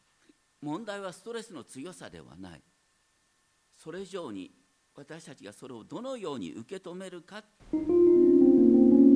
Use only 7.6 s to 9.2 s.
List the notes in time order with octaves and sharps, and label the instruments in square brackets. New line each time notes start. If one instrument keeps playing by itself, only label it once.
[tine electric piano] D#4
F4
D#4
C4
C#4
C4
A#3
C4
C#4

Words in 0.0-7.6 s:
問題はストレスの強さではない。それ以上に私たちがそれをどのように受け止めるかっ